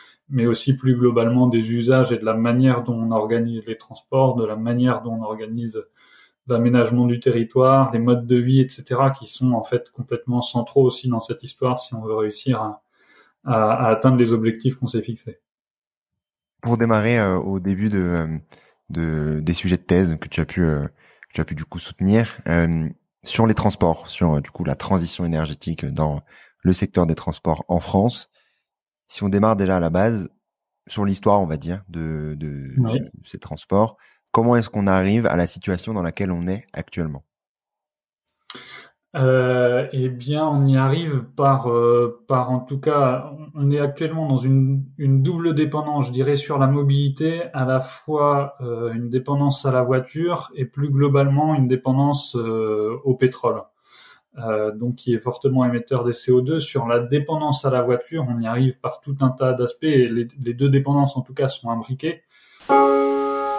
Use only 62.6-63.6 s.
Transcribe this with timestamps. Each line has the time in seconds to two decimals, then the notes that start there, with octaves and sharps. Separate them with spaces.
62.69 C#4 G#4 C#5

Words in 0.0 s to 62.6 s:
mais aussi plus globalement des usages et de la manière dont on organise les transports, de la manière dont on organise l'aménagement du territoire, les modes de vie, etc., qui sont en fait complètement centraux aussi dans cette histoire si on veut réussir à, à, atteindre les objectifs qu'on s'est fixés. Pour démarrer euh, au début de, euh, de, des sujets de thèse que tu as pu, que tu as pu du coup soutenir, sur les transports, sur euh, du coup la transition énergétique dans le secteur des transports en France. Si on démarre déjà à la base sur l'histoire, on va dire, de, de, ces transports, comment est-ce qu'on arrive à la situation dans laquelle on est actuellement? Euh, eh bien, on y arrive par, euh, par en tout cas, on est actuellement dans une, une double dépendance, je dirais, sur la mobilité, à la fois euh, une dépendance à la voiture et plus globalement une dépendance euh, au pétrole, donc qui est fortement émetteur des CO2. Sur la dépendance à la voiture, on y arrive par tout un tas d'aspects. Les, les, deux dépendances, en tout cas, sont imbriquées,